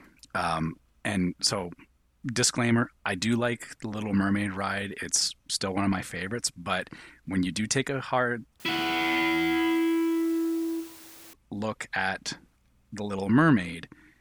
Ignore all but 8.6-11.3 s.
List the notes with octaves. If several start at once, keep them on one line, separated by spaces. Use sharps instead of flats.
E4 F#5